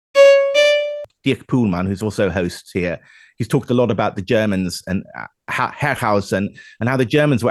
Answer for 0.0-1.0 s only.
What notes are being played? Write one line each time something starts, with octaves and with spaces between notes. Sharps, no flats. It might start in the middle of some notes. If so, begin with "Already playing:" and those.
C#5
D5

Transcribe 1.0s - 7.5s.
Dirk Pohlmann, who's also hosts here. He's talked a lot about the Germans and uh, Herrhausen and how the Germans were